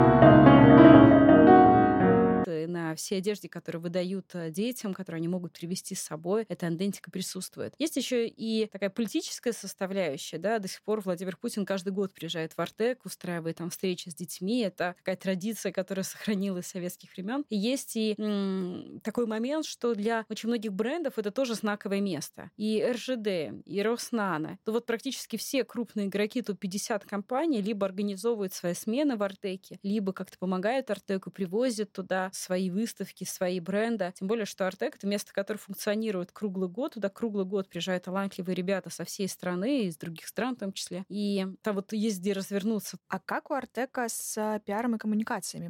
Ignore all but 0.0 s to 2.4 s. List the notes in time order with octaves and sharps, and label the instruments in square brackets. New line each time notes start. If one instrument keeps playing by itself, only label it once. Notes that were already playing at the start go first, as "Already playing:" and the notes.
Already playing: [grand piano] C#2 B2 A#3 E4 F#4
C#2 D#4
C#4
B2 A#3
D#4
E4
D#4
G#2 C#4
D#4
F#3 A#3 D#4
F#4
G#2
F#3 A#3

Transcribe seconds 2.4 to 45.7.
э, на всей одежде, которую выдают э, детям, которые они могут привезти с собой. Эта идентика присутствует. Есть еще и такая политическая составляющая, да, до сих пор Владимир Путин каждый год приезжает в Артек, устраивает там встречи с детьми, это такая традиция, которая сохранилась с советских времен. И есть и м, такой момент, что для очень многих брендов это тоже знаковое место. И РЖД, и Роснана, то вот практически все крупные игроки топ-50 компаний либо организовывают свои смены в Артеке, либо как-то помогают Артеку, привозят туда свои выставки, свои бренды. Тем более, что Артек— это место, которое функционирует круглый год, туда круглый год приезжают талантливые ребята ребята со всей страны, из других стран в том числе. И там вот есть где развернуться. А как у Артека с пиаром и коммуникациями?